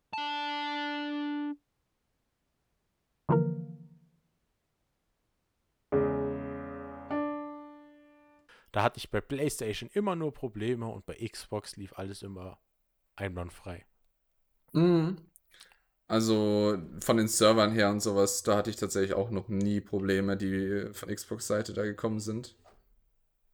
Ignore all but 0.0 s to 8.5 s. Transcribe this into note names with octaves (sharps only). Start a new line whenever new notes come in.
D4 A5
D3 E3 F3 A#3 A#4
E2 C#3 G#3
D4